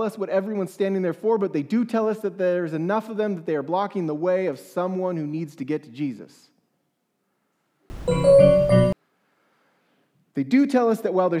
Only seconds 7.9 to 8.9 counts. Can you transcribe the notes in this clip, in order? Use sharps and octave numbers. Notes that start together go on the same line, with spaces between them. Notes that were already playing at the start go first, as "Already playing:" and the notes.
C#3 F3 B4
C#5
C#3 F#3 D5
B2 F#3 D5